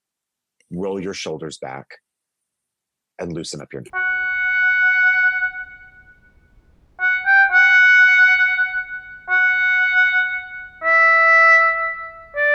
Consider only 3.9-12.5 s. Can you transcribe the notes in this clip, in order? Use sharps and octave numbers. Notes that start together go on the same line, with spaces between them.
F#5
F#5
G5
F#5
F#5
E5
D5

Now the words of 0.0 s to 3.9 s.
roll your shoulders back and loosen up your neck.